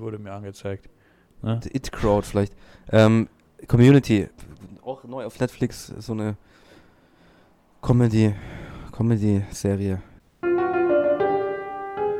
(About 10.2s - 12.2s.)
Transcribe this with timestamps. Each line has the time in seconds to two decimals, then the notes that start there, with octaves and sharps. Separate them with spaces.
10.43 F4
10.58 F#4
10.73 F4
10.89 D4
11.04 D4
11.20 G4
11.97 G#4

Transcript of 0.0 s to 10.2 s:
wurde mir angezeigt. Ne? It Crowd vielleicht. Ähm, Community, auch neu auf Netflix, so eine Comedy, Comedy-Serie.